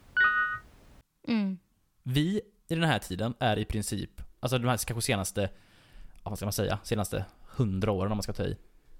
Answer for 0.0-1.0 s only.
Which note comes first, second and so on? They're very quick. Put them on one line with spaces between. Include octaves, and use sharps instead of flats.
F#6 A#6 D#6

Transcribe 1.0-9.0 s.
Mm. Vi i den här tiden är i princip, alltså de här kanske senaste, vad ska man säga, senaste hundra åren om man ska ta i,